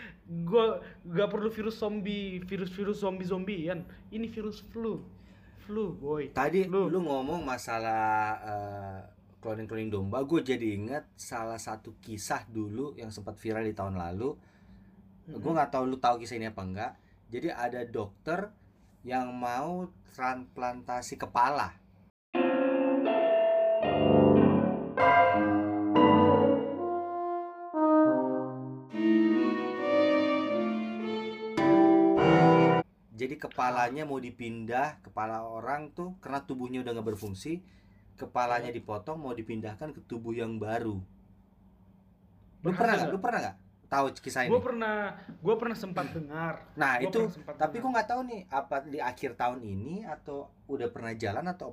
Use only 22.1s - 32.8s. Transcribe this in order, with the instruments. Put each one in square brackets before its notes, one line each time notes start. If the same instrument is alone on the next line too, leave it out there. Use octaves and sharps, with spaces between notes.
[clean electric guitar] C4 C#4 F4
A4 E5 F5
[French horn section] D2 G2 [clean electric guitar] D#5 F5
[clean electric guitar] F#3 C4
[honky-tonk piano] C5 D#5 F5 B5 D6
G#2
G2 D#3 A3 B3 B5 F7
C#4 A#4
[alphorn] F4
D#4
C3
[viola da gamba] A3 D#4 E4
B3 F#4
C4 D#4 D5
A3 F4
A4
[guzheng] G3 [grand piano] E4
[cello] C3 A#4 [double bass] E3 [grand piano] F#5